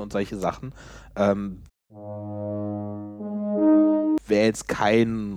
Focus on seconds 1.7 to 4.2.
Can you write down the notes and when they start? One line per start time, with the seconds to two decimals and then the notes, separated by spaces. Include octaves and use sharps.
1.92 G#2
3.20 G#3
3.56 D#4